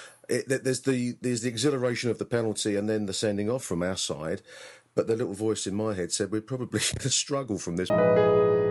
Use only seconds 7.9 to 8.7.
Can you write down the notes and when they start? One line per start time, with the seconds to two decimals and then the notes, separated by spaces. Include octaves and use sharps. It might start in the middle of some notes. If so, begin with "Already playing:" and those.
Already playing: A#1 G#2 E3 D#5
7.98 B4
8.16 G#4